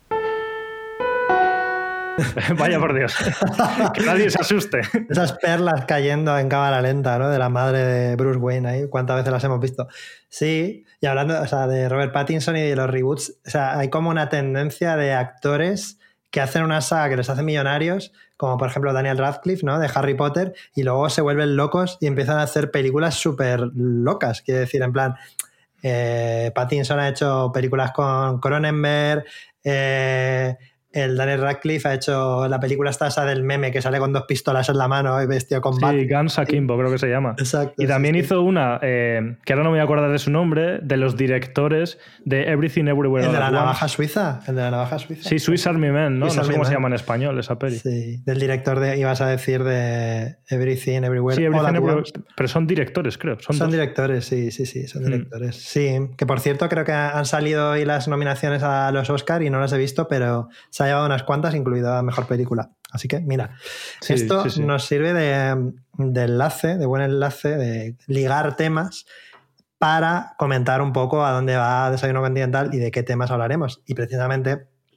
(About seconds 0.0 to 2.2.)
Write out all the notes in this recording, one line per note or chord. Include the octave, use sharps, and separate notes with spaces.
A4
B4
F#4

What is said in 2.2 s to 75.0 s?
Vaya por Dios. que nadie se asuste. Esas perlas cayendo en cámara lenta, ¿no? De la madre de Bruce Wayne ahí. ¿Cuántas veces las hemos visto? Sí, y hablando o sea, de Robert Pattinson y de los reboots, o sea, hay como una tendencia de actores que hacen una saga que les hace millonarios, como por ejemplo Daniel Radcliffe, ¿no? De Harry Potter, y luego se vuelven locos y empiezan a hacer películas súper locas. Quiere decir, en plan, eh, Pattinson ha hecho películas con Cronenberg, eh, el Daniel Radcliffe ha hecho la película esta esa del meme que sale con dos pistolas en la mano y vestido con Sí, Guns Akimbo creo que se llama. Y también hizo una, eh, que ahora no me voy a acordar de su nombre, de los directores de Everything Everywhere El de la navaja suiza, el de la navaja suiza. Sí, Swiss Army Man, ¿no? no sé cómo se llama en español esa peli. Sí, del director de, ibas a decir, de Everything Everywhere. Sí, Everything Everywhere, pero son directores, creo. Son, directores, sí, sí, sí, son mm. directores. Sí, que por cierto creo que han salido hoy las nominaciones a los Oscar y no las he visto, pero se ha llevado unas cuantas incluida Mejor Película. Así que, mira, esto nos sirve de, enlace, de buen enlace, de ligar temas para comentar un poco a dónde va Desayuno Continental y de qué temas hablaremos. Y precisamente,